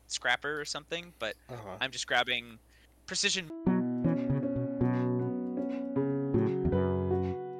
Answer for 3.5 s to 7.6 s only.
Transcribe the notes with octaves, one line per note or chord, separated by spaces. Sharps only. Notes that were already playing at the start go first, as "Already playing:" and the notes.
Already playing: E4
B2 F#3
E3 C#4
C#3
C#4
B2
B2 F#3
B3
C#4
C#3
A2 F#3
E2
F#2 B4
F#4